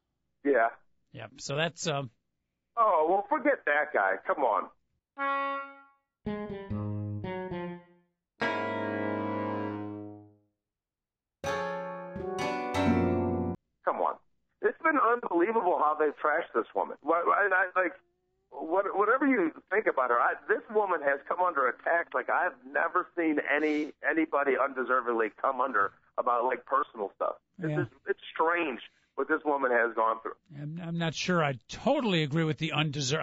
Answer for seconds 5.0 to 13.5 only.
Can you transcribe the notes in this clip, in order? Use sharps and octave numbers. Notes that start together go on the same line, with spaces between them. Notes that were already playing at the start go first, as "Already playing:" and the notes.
C#4
G#3
G3
G#2
F#3
F3
G#2 A#3 C#4 E4
F3 G#4 A4 C#5
G3 F#4
B3 D4
F#2 D4 E5
F3 A#3 B3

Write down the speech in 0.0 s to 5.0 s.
Yeah. Yep. So that's, um, Oh, well, forget that guy. Come on.